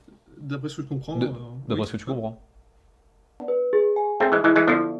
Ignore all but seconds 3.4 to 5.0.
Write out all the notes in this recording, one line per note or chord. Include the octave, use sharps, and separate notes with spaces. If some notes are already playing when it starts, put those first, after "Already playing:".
Already playing: B3 D4
B4
G#4
G#5
A3 C4 G#4
E3 G#3
E3 G#3 E4
E3 G#3
D3 F3 B3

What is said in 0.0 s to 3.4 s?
D'après ce que je comprends. Euh, d'après ce que tu euh, comprends.